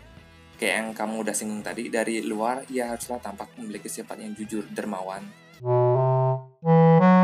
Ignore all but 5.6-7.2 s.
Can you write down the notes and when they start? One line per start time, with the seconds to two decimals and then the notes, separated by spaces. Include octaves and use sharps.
5.61 B2
5.96 C3
6.65 E3
7.00 F#3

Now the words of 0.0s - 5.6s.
Kayak yang kamu udah singgung tadi, dari luar ia haruslah tampak memiliki sifat yang jujur, dermawan,